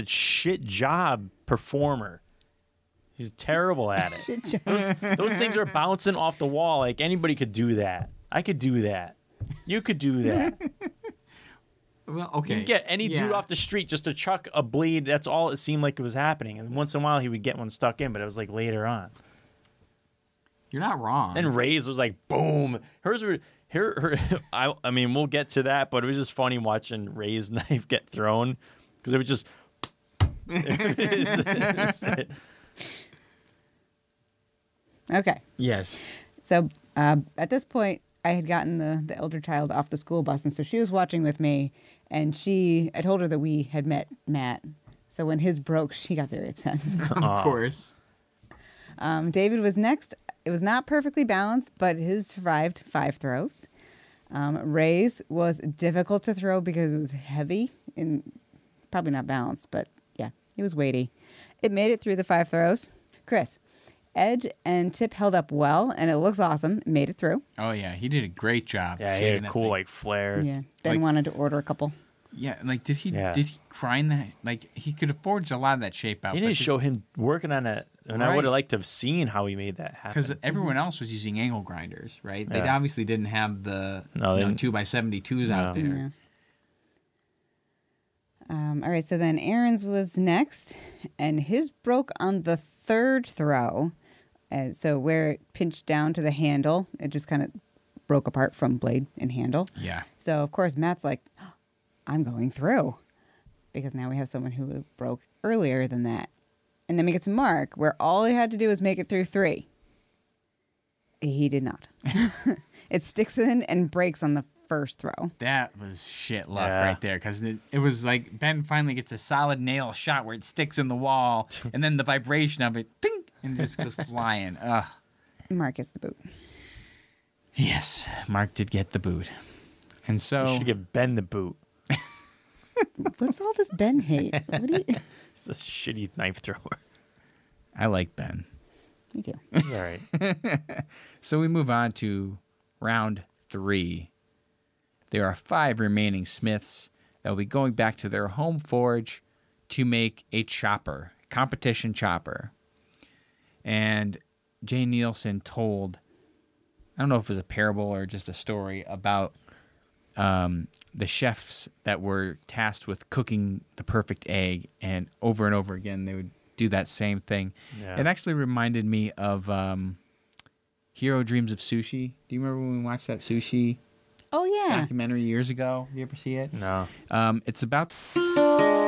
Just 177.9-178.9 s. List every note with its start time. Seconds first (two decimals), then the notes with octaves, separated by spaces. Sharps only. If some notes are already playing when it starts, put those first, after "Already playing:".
178.16 F4
178.36 D4
178.59 G#3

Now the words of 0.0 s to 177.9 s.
shit job performer. He's terrible at it. those, those things are bouncing off the wall. Like anybody could do that. I could do that. You could do that. Well, okay. can get any dude off the street just to chuck a blade. That's all it seemed like it was happening. And once in a while, he would get one stuck in, but it was like later on. You're not wrong. Then Rae's was like boom. Hers were here. Her, I, I mean, we'll get to that, but it was just funny watching Rae's knife get thrown because it was just. Okay. yes. So uh, at this point, I had gotten the, the elder child off the school bus, and so she was watching with me. And she, I told her that we had met Matt. So when his broke, she got very upset. Of course. um, David was next. It was not perfectly balanced, but his survived five throws. Um, Rae's was difficult to throw because it was heavy and probably not balanced, but yeah, it was weighty. It made it through the five throws. Chris, edge and tip held up well, and it looks awesome. It made it through. Oh yeah, he did a great job. yeah, he had a cool thing. like flare. Yeah, Ben Like- wanted to order a couple. Yeah, like did he Yeah. did he grind that? Like he could have forged a lot of that shape out. They didn't show him working on it, and I would have liked to have seen how he made that happen. because everyone else was using angle grinders, right? They obviously didn't have the No, you know, two by seventy twos out there. Yeah. Um, all right, so then Aaron's was next, and his broke on the third throw. And so where it pinched down to the handle, it just kind of broke apart from blade and handle. Yeah. So of course Matt's like, I'm going through, because now we have someone who broke earlier than that. And then we get to Mark, where all he had to do was make it through three. He did not. it sticks in and breaks on the first throw. That was shit luck Yeah. right there because it, it was like Ben finally gets a solid nail shot where it sticks in the wall, and then the vibration of it, ding, and it just goes flying. Ugh. Mark gets the boot. Yes, Mark did get the boot, and so you should give Ben the boot. What's all this Ben hate? What do you? It's a shitty knife thrower. I like Ben. Me too. It's all right. So we move on to round three. There are five remaining smiths that will be going back to their home forge to make a chopper, competition chopper. And Jay Neilson told, I don't know if it was a parable or just a story about um, the chefs that were tasked with cooking the perfect egg, and over and over again they would do that same thing. Yeah. It actually reminded me of um, Jiro Dreams of Sushi. Do you remember when we watched that sushi Oh yeah. documentary years ago? You ever see it? No. Um, it's about